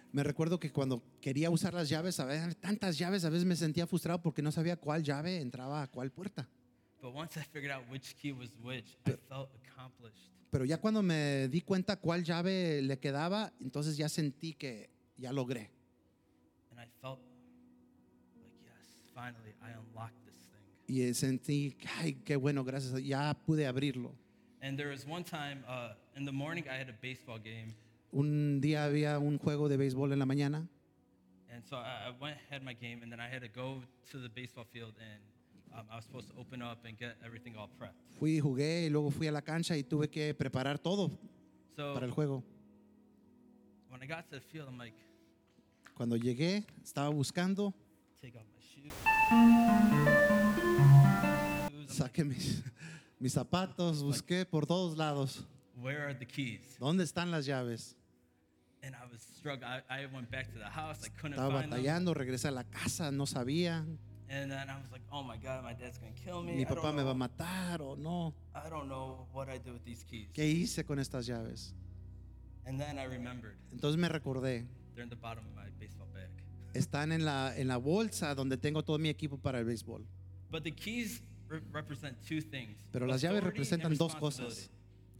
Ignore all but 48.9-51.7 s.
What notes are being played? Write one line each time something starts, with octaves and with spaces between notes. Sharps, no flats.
A5
A#3
G#3
D3
D5
G#3
F4
C#3
G3
D4